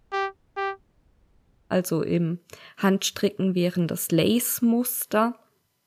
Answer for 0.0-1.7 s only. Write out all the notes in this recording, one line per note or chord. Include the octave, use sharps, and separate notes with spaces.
G4
G4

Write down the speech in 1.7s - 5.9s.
Also im Handstricken wären das Lace-Muster.